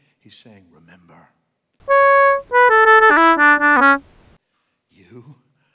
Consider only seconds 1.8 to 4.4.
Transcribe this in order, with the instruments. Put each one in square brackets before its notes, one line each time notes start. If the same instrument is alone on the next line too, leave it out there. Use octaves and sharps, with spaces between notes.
[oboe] C#5
B4
A4
A4
A4
D4
E4
D4
D4
B3
C#4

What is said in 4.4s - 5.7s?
you